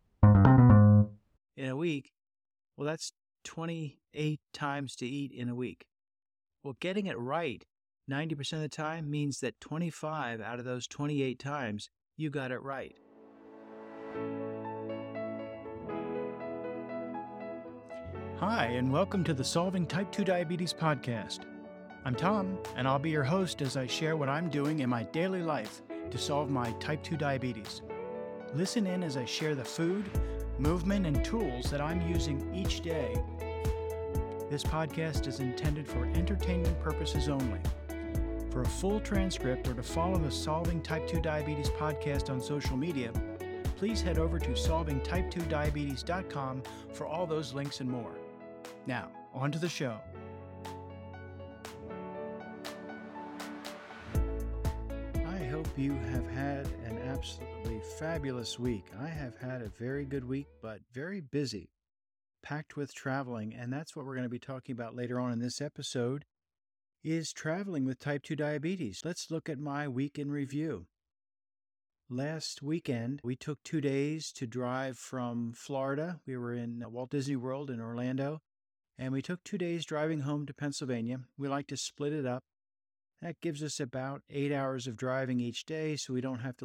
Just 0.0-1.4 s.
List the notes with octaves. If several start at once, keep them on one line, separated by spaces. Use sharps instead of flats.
G#2
G2
C3
B2
G#2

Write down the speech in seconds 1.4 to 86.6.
in a week, well, that's 28 times to eat in a week. Well, getting it right 90% of the time means that 25 out of those 28 times you got it right. Hi, and welcome to the Solving Type 2 Diabetes podcast. I'm Tom, and I'll be your host as I share what I'm doing in my daily life to solve my type 2 diabetes. Listen in as I share the food, movement, and tools that I'm using each day. This podcast is intended for entertainment purposes only. For a full transcript or to follow the Solving Type 2 Diabetes podcast on social media, please head over to solvingtype2diabetes.com for all those links and more. Now, on to the show. Hope you have had an absolutely fabulous week. I have had a very good week, but very busy, packed with traveling, and that's what we're going to be talking about later on in this episode is traveling with type 2 diabetes. Let's look at my week in review. Last weekend, we took 2 days to drive from Florida. We were in Walt Disney World in Orlando, and we took 2 days driving home to Pennsylvania. We like to split it up that gives us about eight hours of driving each day, so we don't have to